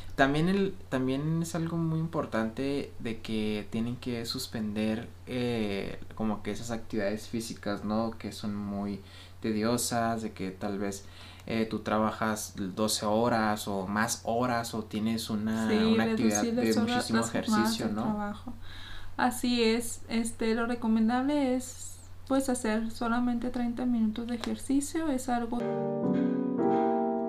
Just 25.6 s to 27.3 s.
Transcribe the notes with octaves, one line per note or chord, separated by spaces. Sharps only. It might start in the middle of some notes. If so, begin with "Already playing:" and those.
Already playing: D3 G3 A#3 D4
C#3 F#3 B3
A#3 E4 G4